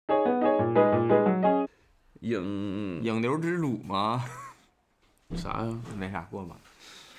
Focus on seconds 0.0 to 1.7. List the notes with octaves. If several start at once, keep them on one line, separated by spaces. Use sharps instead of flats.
D#4 G#4 C#5
B3
D#4 G#4 C#5
A#2
G#3 D#4 G#4 B4
A#2
G#3 D#4 G#4 B4
F#3
C#4 G#4 D#5